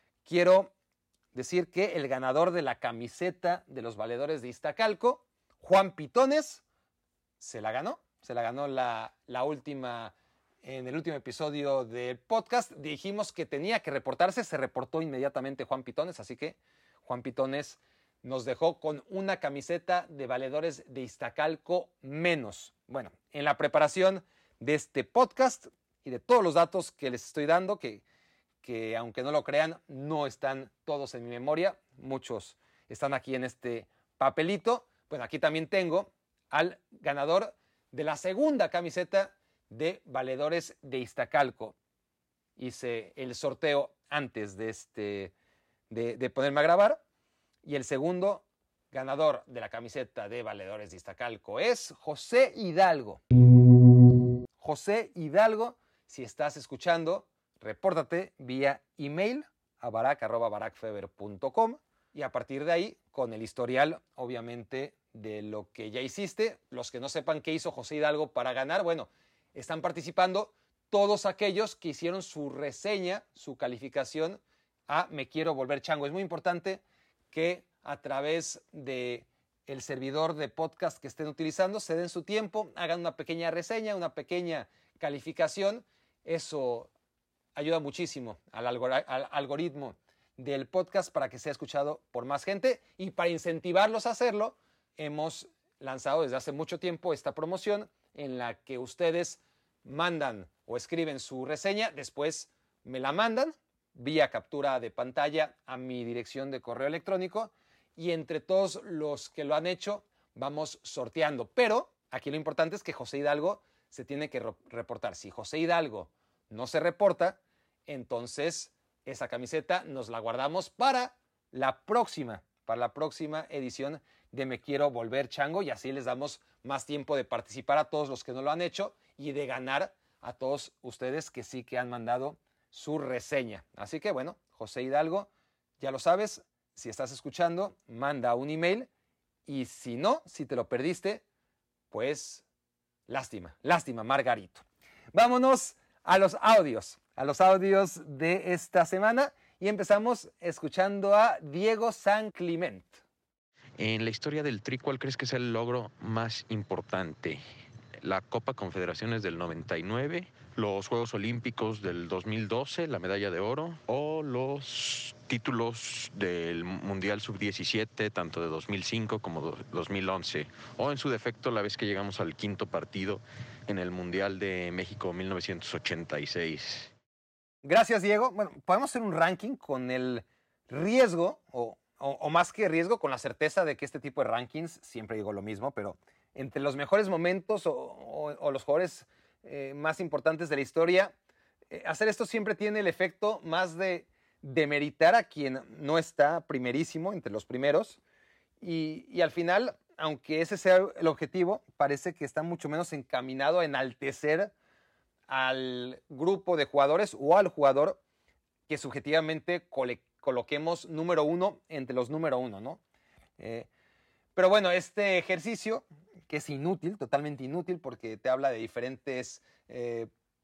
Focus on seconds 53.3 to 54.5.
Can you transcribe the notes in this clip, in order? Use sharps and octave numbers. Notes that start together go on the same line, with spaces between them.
B2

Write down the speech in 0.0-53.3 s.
quiero decir que el ganador de la camiseta de los valedores de Iztacalco, Juan Pitones, se la ganó. Se la ganó la última, en el último episodio del podcast. Dijimos que tenía que reportarse, se reportó inmediatamente Juan Pitones, así que Juan Pitones nos dejó con una camiseta de valedores de Iztacalco menos. Bueno, en la preparación de este podcast y de todos los datos que les estoy dando, que, que aunque no lo crean, no están todos en mi memoria, muchos están aquí en este papelito. Bueno, aquí también tengo al ganador de la segunda camiseta de valedores de Iztacalco. Hice el sorteo antes de, este, de ponerme a grabar y el segundo ganador de la camiseta de Valedores de Iztacalco es José Hidalgo.